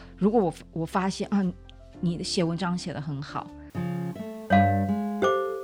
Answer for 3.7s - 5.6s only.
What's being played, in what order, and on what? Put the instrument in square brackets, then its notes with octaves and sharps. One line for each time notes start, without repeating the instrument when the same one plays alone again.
[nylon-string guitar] C#3 F3
A3 E5
[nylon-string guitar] G2 G3 [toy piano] C#5 F5
[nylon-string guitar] G#3
[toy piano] G4 C5 D6 [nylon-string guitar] A4 F5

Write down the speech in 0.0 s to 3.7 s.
如果我我发现啊，你的写文章写得很好，